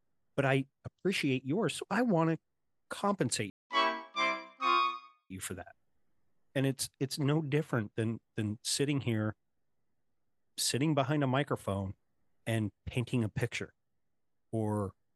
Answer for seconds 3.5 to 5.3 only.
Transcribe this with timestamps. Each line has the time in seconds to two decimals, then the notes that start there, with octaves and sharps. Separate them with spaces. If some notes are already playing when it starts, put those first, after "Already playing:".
3.72 A#3 C#4 E4 G4 B5 C#6
4.16 G3 C4 E4 C6 D6
4.60 C4 F4 C#6 D#6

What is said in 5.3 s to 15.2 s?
you for that. And it's it's no different than than sitting here sitting behind a microphone and painting a picture or